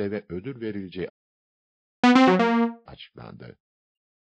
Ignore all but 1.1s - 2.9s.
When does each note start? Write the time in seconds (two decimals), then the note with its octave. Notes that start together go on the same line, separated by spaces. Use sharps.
2.03 B3
2.15 C4
2.27 F#3
2.39 A#3